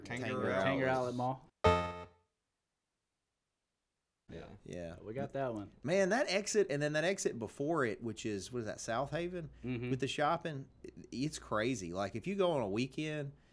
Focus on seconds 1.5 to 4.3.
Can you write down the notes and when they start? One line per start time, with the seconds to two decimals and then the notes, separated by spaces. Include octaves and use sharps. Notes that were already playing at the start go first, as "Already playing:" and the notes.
1.64 F2 A4 D#5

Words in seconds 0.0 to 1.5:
Tanger Tanger Outlet. Tanger Outlet. Outlet Mall.